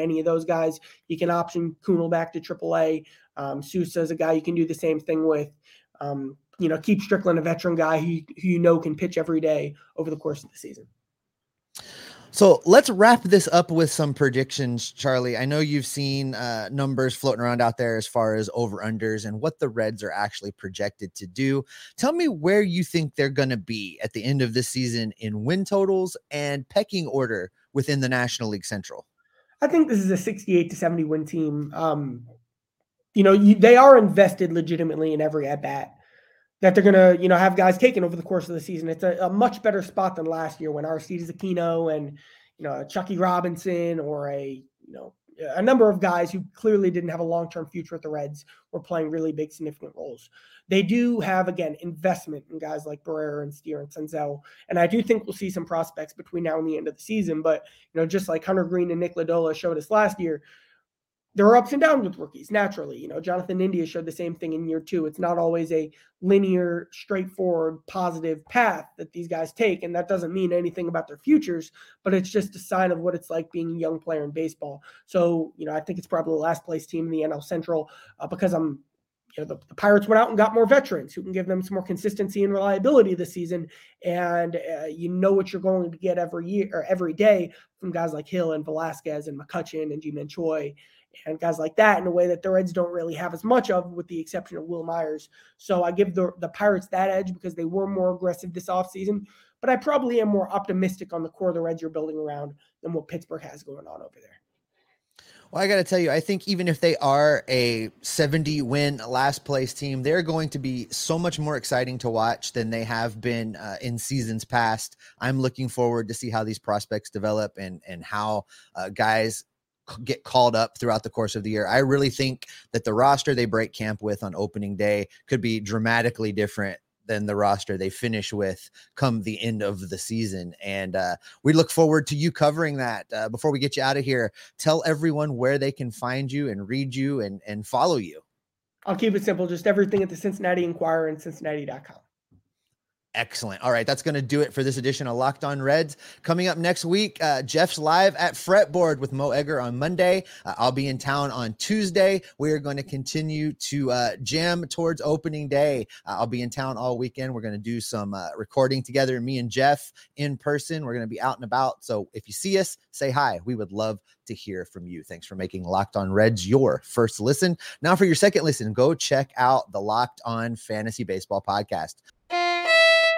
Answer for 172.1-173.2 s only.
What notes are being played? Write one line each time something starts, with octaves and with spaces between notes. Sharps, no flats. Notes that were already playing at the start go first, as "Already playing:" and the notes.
F4
E5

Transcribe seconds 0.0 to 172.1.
any of those guys. You can option Kuhnel back to AAA. Um, Sousa is a guy you can do the same thing with. Um, you know, keep Strickland a veteran guy who, who you know can pitch every day over the course of the season. So let's wrap this up with some predictions, Charlie. I know you've seen uh, numbers floating around out there as far as over unders and what the Reds are actually projected to do. Tell me where you think they're going to be at the end of this season in win totals and pecking order within the National League Central. I think this is a 68 to 70 win team. Um, you know, you, they are invested legitimately in every at bat that they're going to, you know, have guys taken over the course of the season. It's a, a much better spot than last year when Aristides Aquino and, you know, Chuckie Robinson or a, you know, a number of guys who clearly didn't have a long-term future at the Reds were playing really big, significant roles. They do have, again, investment in guys like Barrero and Steer and Senzel. And I do think we'll see some prospects between now and the end of the season. But, you know, just like Hunter Greene and Nick Lodolo showed us last year, there are ups and downs with rookies naturally. You know, Jonathan India showed the same thing in year two. It's not always a linear, straightforward, positive path that these guys take. And that doesn't mean anything about their futures, but it's just a sign of what it's like being a young player in baseball. So, you know, I think it's probably the last place team in the NL Central uh, because I'm you know, the, the, Pirates went out and got more veterans who can give them some more consistency and reliability this season. And uh, you know what you're going to get every year or every day from guys like Hill and Velasquez and McCutchen and Ji-Man Choi and guys like that in a way that the Reds don't really have as much of, with the exception of Wil Myers. So I give the, the Pirates that edge because they were more aggressive this offseason. But I probably am more optimistic on the core of the Reds you're building around than what Pittsburgh has going on over there. Well, I got to tell you, I think even if they are a 70 win last place team, they're going to be so much more exciting to watch than they have been uh, in seasons past. I'm looking forward to see how these prospects develop and and how uh, guys get called up throughout the course of the year. I really think that the roster they break camp with on opening day could be dramatically different than the roster they finish with come the end of the season. And uh, we look forward to you covering that. Uh, before we get you out of here, tell everyone where they can find you and read you and, and follow you. I'll keep it simple. Just everything at the Cincinnati Enquirer and Cincinnati.com. Excellent. All right, that's going to do it for this edition of Locked On Reds. Coming up next week, uh, Jeff's live at Fretboard with Mo Egger on Monday. Uh, I'll be in town on Tuesday. We are going to continue to uh, jam towards opening day. Uh, I'll be in town all weekend. We're going to do some uh, recording together, me and Jeff in person. We're going to be out and about. So if you see us, say hi. We would love to hear from you. Thanks for making Locked On Reds your first listen. Now, for your second listen, go check out the Locked On Fantasy Baseball podcast.